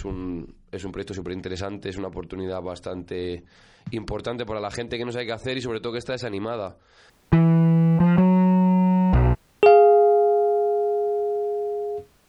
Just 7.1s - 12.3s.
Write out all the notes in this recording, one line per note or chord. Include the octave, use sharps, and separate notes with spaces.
E3
F3
F#3
B1
G#4 F5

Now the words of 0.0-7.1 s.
un, es un proyecto súper interesante, es una oportunidad bastante importante para la gente que no sabe qué hacer y sobre todo que está desanimada